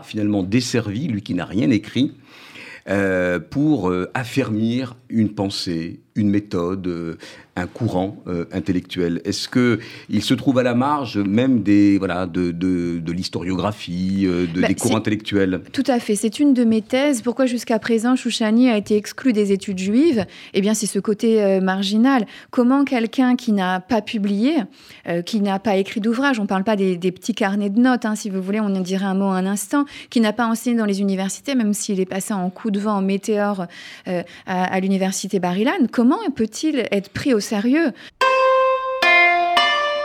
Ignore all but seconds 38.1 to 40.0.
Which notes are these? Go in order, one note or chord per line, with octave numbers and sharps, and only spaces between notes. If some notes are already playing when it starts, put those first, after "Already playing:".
C5
F4
D5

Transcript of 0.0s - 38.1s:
finalement desservi, lui qui n'a rien écrit, pour euh, affermir une pensée, une méthode, euh, un courant euh, intellectuel Est-ce que il se trouve à la marge même des voilà de, de, l'historiographie, euh, de, bah, des courants intellectuels? Tout à fait. C'est une de mes thèses. Pourquoi jusqu'à présent Chouchani a été exclu des études juives? Eh bien, c'est ce côté marginal. Comment quelqu'un qui n'a pas publié, qui n'a pas écrit d'ouvrage, on ne parle pas des, petits carnets de notes, hein, si vous voulez, on en dirait un mot un instant, qui n'a pas enseigné dans les universités, même s'il est passé en coup de vent, en météore à, à l'université Barilan, comment peut-il être pris au sérieux